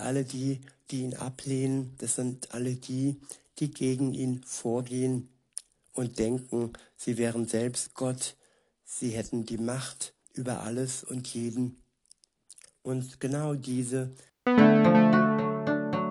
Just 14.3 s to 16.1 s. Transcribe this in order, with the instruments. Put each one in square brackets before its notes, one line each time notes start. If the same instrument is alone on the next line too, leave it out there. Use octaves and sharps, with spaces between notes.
[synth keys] B3
[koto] D3 [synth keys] A3
[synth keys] A3
[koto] F3
[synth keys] A3
[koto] F#4
F#3
D4
F#3